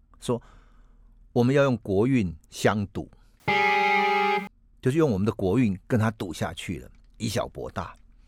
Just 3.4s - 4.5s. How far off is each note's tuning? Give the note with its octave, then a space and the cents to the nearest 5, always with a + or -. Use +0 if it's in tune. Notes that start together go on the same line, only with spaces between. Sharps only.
G3 +0 G#4 +0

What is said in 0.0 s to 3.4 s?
说，我们要用国运相赌，